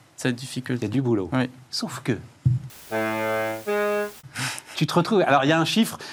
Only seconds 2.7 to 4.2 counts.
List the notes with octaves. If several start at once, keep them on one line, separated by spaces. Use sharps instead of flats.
A2
G#3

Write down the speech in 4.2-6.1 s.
tu te retrouves. Alors, il y a un chiffre,